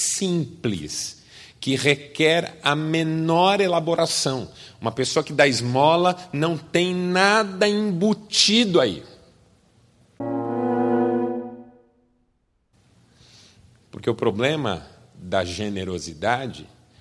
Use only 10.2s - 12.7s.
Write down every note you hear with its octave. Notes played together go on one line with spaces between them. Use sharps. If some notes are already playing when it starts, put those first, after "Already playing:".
Already playing: A#2 C#4
B3